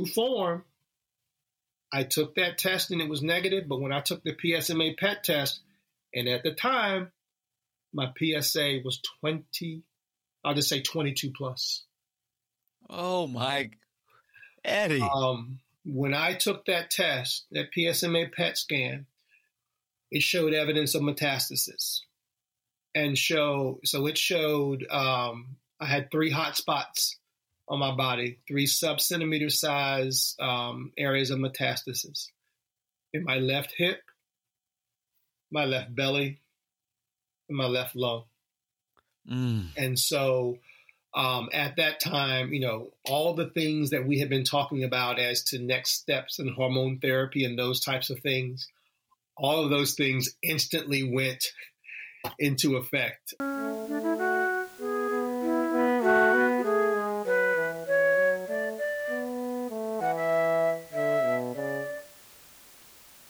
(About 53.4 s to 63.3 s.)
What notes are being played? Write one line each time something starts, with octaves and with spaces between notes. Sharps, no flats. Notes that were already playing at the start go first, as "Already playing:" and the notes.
Already playing: C#4
A3
A3 D4
E4
F#4
B3 G#4
B3
E4
B3
A3 F#4
B3
F#4
A3 G#4
G#3
F#3 B4
E3
E3 C#5
F#3
A3 D5
D5
B3
A3
E3 F#5
E5
D3 E5
B2
C#3 D5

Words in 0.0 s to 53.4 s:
form, I took that test and it was negative. But when I took the PSMA PET test, and at the time, my PSA was 20, I'll just say 22 plus. Oh my, Eddie. Um, when I took that test, that PSMA PET scan, it showed evidence of metastasis, and show so it showed um, I had three hot spots on my body, three sub centimeter size um, areas of metastasis in my left hip, my left belly, and my left lung. Mm. And so um, at that time, you know, all the things that we had been talking about as to next steps in hormone therapy and those types of things, all of those things instantly went into effect